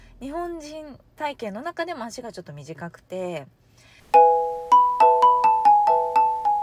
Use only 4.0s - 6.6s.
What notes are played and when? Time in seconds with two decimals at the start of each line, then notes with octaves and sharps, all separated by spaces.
4.14 B4 E5 G#5
4.72 B5
5.00 B4 E5 A5
5.22 B5
5.44 A5
5.65 G#5
5.87 B4 E5 A5
6.16 A5
6.45 G#5